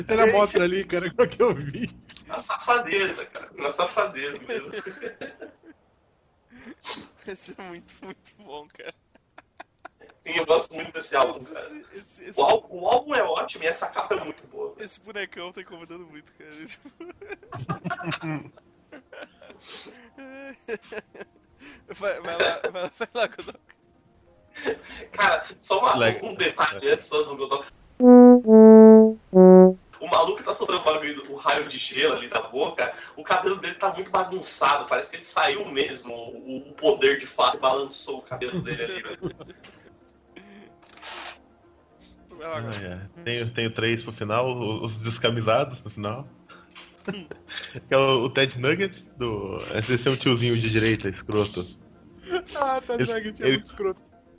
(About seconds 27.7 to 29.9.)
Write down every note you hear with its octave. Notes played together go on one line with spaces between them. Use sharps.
B3
A3
F#3